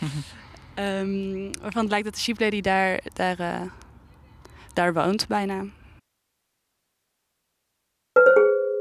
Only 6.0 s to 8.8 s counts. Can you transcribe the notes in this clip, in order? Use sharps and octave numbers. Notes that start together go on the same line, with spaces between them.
B4
C5
G#4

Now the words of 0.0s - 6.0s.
Ehm, waarvan het lijkt dat de sheep lady daar, daar, eh, daar woont bijna.